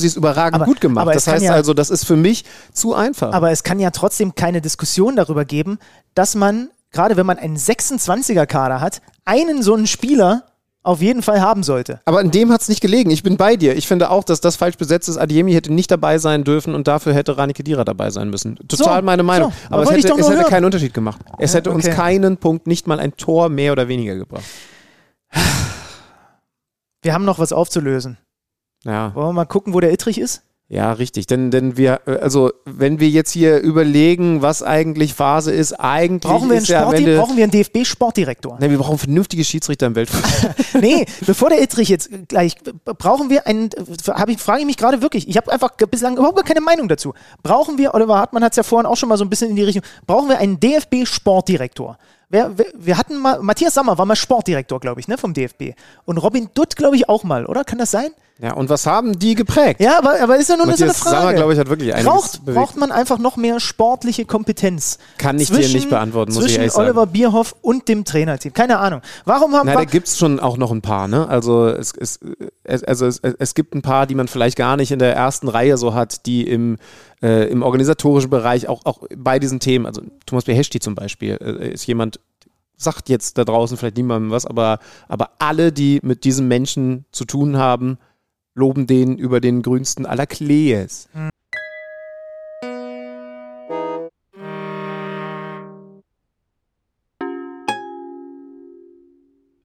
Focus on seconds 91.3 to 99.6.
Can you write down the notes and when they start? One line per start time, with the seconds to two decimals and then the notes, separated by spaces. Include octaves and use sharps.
91.53 D#5 G#6 B6
92.62 B3
93.70 E3 D#4 G#4
94.38 D#3 G3
97.21 C#4 F4 G4
97.68 G#5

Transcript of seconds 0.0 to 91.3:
sie es überragend Aber- gut gemacht. das heißt ja- also, das ist für mich zu einfach. Aber es kann ja trotzdem keine Diskussion darüber geben, dass man, gerade wenn man einen 26er-Kader hat, einen so einen Spieler auf jeden Fall haben sollte. Aber an dem hat es nicht gelegen. Ich bin bei dir. Ich finde auch, dass das falsch besetzt ist. Adiemi hätte nicht dabei sein dürfen und dafür hätte Rani Kedira dabei sein müssen. Total So, meine Meinung. so. Aber, es hätte, es hätte keinen Unterschied gemacht. Es Ja, hätte uns okay. keinen Punkt, nicht mal ein Tor mehr oder weniger gebracht. Wir haben noch was aufzulösen. Ja, Wollen wir mal gucken, wo der Ittrich ist? Ja, richtig. Denn, denn wir, äh, also, wenn wir jetzt hier überlegen, was eigentlich Phase ist, eigentlich Brauchen wir einen, Sportdi Ende. brauchen wir einen DFB-Sportdirektor? Nein, wir brauchen vernünftige Schiedsrichter im Weltfußball. nee, bevor der Ittrich jetzt gleich, brauchen wir einen, hab ich, frage ich mich gerade wirklich, ich habe einfach bislang überhaupt gar keine Meinung dazu. Brauchen wir, Oliver Hartmann hat es ja vorhin auch schon mal so ein bisschen in die Richtung, brauchen wir einen DFB-Sportdirektor? Wer, wer, wir hatten mal, Matthias Sammer war mal Sportdirektor, glaube ich, ne, vom DFB. Und Robin Dutt, glaube ich, auch mal, oder? Kann das sein? Ja, und was haben die geprägt? Ja, aber, aber ist ja nur so eine Frage. Sammer, glaube ich, hat wirklich braucht, bewegt. braucht man einfach noch mehr sportliche Kompetenz? Kann ich dir zwischen, nicht beantworten, muss ich Zwischen ehrlich sagen. Oliver Bierhoff und dem Trainerteam. Keine Ahnung. Warum haben Na, da gibt es schon auch noch ein paar, ne? Also es, es, es, also es, es gibt ein paar, die man vielleicht gar nicht in der ersten Reihe so hat, die im, äh, im organisatorischen Bereich auch, auch bei diesen Themen, also Thomas Beheshti zum Beispiel, äh, ist jemand, sagt jetzt da draußen vielleicht niemandem was, aber, aber alle, die mit diesem Menschen zu tun haben, loben den über den grünsten aller Klees.